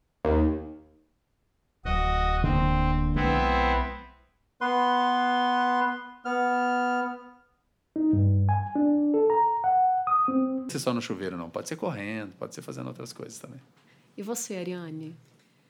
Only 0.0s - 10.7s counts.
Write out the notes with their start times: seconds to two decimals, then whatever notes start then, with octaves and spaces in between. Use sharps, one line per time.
0.25 D#2
1.85 D1 F#3 F#4 D#5
2.43 D3 A#3 C4
3.16 B1 F3 G#3 B3 C4 E4
4.61 B3 B4 C6
6.25 B3 F6
7.96 D#4
8.13 G2
8.49 G#5
8.76 D4
9.14 A4
9.30 A#5
9.64 F#5
10.07 D#6
10.28 C4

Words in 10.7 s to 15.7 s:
ser só no chuveiro, não. Pode ser correndo, pode ser fazendo outras coisas também. E você, Ariane?